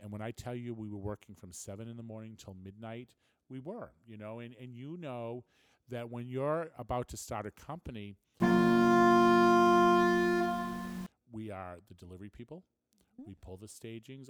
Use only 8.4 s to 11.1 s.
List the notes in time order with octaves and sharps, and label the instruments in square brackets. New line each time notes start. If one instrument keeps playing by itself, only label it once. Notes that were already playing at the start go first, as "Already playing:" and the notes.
[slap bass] F#3 A#3 [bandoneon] F4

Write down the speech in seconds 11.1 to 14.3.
we are the delivery people. We mm. pull the stagings.